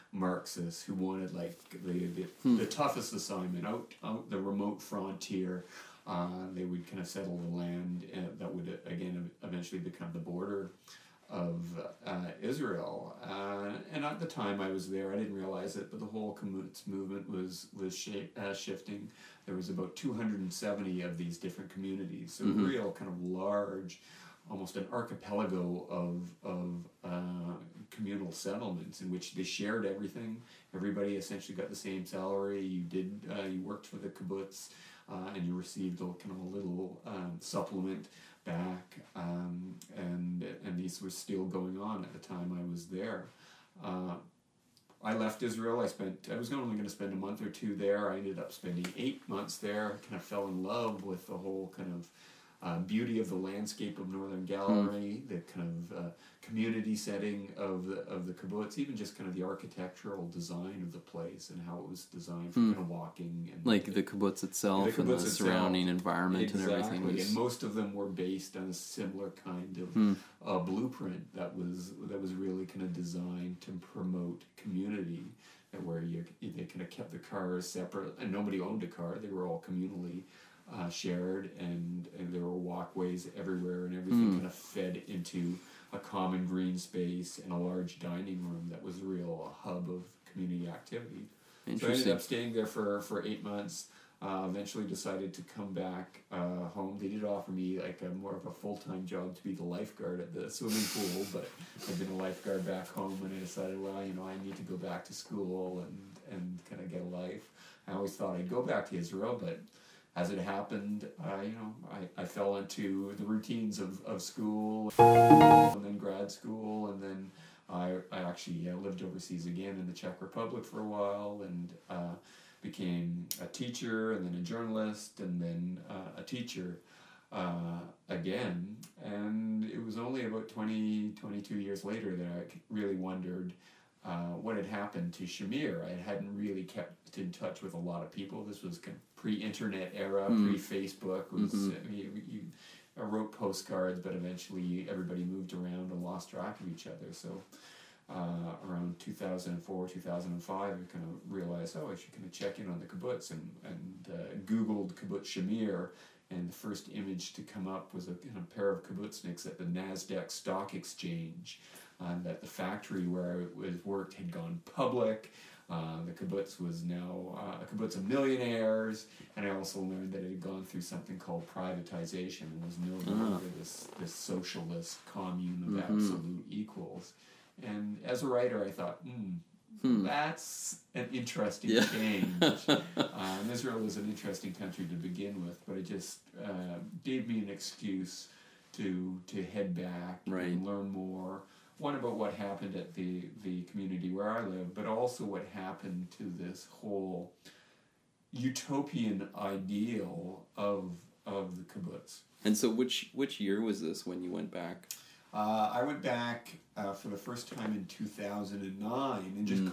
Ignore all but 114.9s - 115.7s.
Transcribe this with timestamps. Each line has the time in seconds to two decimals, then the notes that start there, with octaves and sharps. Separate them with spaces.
114.99 A#2 A#3 G#5
115.15 F5
115.30 D#3 A#3 G#5
115.41 F5 A#5
115.51 G#5